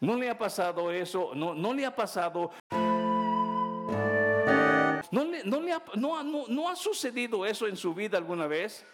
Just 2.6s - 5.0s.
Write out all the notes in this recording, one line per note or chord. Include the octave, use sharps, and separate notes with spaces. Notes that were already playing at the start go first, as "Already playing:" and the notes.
F3 A3 B5
E2 G#2 A3 D5
D#3 C#4 G4 D#5 F#5